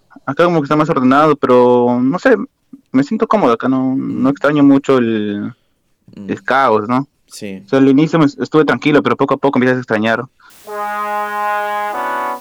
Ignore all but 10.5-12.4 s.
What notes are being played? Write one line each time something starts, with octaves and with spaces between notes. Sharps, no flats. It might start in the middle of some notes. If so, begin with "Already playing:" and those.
G#3
B3 C#4 D4 E4 F#4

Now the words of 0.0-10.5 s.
Acá como que está más ordenado, pero no sé, me siento cómodo acá, no, no extraño mucho el, mm. el caos, ¿no? Sí. O sea, al inicio estuve tranquilo, pero poco a poco empiezas a extrañar